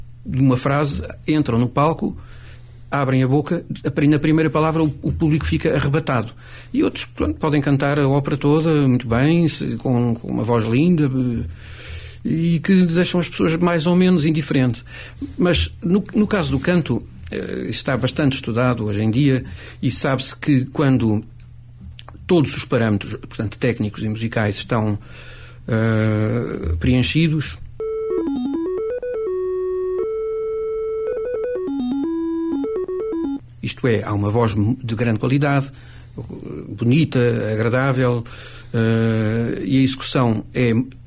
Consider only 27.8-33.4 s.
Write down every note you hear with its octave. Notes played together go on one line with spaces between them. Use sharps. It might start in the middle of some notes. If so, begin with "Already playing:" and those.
Already playing: A4
F#4
E4
C#4
B3
C#4
E4
F#4
A4
B4
B4
A4
F#4
A4
B4
A4
B4
A4
B4
F#4
C#4
B3
C#4
E4
C#4
A4
F#4
F#4
A4
E4
C#4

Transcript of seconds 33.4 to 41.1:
isto é, há uma voz de grande qualidade, bonita, agradável, uh, e a execução é,